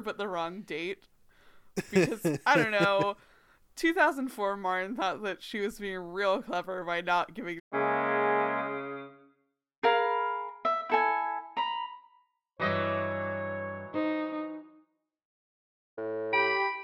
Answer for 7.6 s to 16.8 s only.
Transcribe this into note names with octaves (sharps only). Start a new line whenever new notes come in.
C#3 G#3 A#3 E5 G#5
G#4 A#4 F5 B5
E5
E4 A4 G#5
A#5 B5
G2 E3 F#3 G3 E4 C#5 D#5
D#4 C5
A2
G4 G5 B5 D7